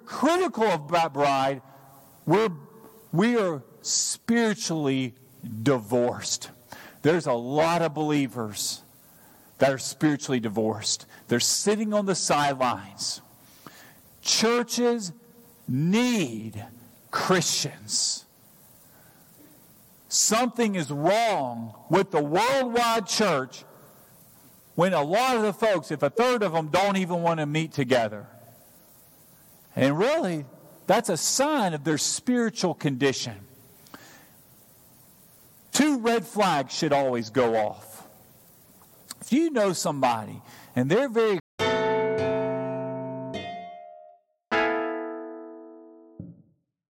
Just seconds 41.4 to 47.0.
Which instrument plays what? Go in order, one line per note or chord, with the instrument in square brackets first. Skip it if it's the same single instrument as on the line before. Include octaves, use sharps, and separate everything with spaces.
[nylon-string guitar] C3 B3 [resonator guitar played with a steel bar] F#3 A4
[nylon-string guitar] C3
D#5 F5
[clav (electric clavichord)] B3 E4 A4 F5 G#5